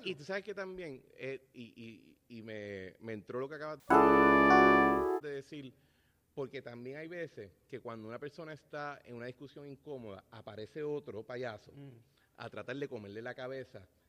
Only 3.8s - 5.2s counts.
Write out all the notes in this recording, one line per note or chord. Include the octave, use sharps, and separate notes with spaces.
C#2 E4 G#4 A4 D5 F#5
F#4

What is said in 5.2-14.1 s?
de decir, porque también hay veces que cuando una persona está en una discusión incómoda, aparece otro payaso Mm. a tratar de comerle la cabeza,